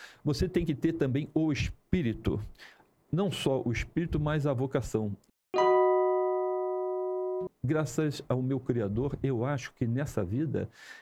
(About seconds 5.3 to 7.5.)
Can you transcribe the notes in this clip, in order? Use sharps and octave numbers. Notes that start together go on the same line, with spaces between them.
F#4 D#5 B5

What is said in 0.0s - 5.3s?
Você tem que ter também o espírito. Não só o espírito, mas a vocação.